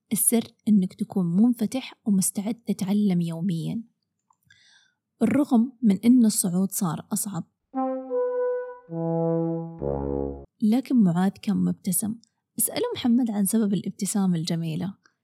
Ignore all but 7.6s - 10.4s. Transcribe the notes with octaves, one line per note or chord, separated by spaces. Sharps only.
C4
B4
E3
C#2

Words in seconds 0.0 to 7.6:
السر أنك تكون منفتح ومستعد تتعلم يوميا. بالرغم من أن الصعود صار أصعب